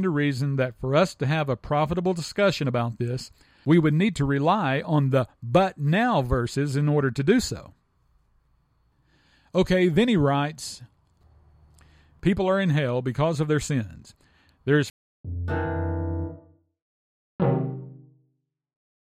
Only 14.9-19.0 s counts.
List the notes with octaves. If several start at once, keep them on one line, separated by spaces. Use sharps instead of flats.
F2
D#3 E3 D4
F2
C3 D#3 F#3